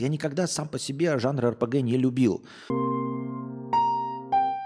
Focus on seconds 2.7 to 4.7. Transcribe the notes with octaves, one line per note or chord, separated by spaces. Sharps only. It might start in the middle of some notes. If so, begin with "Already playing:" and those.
Already playing: C3 A#3 C6
A#5
G5